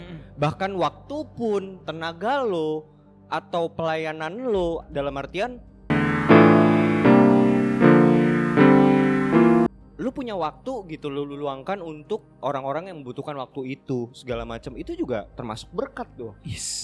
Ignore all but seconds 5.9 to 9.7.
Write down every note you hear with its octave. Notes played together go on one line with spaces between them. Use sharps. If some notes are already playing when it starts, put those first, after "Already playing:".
Already playing: E2 D3 A3
A2 E3 A3 D4 F4
C3 G3 A#3 D4
D3 F3 A#3
D3 G3 C4
E3 A#3 F4